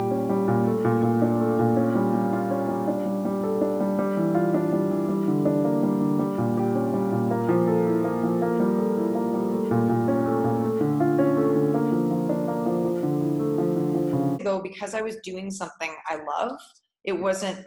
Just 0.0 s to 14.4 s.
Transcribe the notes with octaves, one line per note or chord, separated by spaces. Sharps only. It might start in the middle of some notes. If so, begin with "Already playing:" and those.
Already playing: A#2 G3 G4
C#4
G3
A#2
A3
A#2
A#2
D4
A3
A#2
C#4
G3
G3
F4
C#4
G3
D4
G3
G3
A4
D4
G3
G3
E3
F4
D4
G3
E3
G3
D3
D4
A#3
G3
D3
G3
A#2
G4
C#4
G3
A#2
A#3
F3
A4
E4
A#3
F3
A#3
G3
A4
E4
A#3
G3
A3
A#2
A#2
C#4
A3
A#2
A3
D3
F4
C#4
A3
D3
A#3
F3
F3
D4
A#3
F3
F3
D3
E4
A3
F3
D3
F3
C#3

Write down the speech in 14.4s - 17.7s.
though, because I was doing something I love, it wasn't